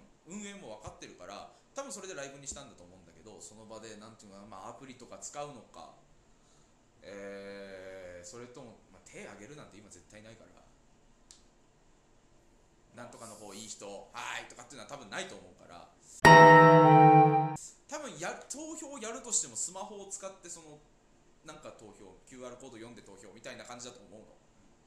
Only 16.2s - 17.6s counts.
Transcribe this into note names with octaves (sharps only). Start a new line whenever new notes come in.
D#3 E3 E5 A#5
D3 G5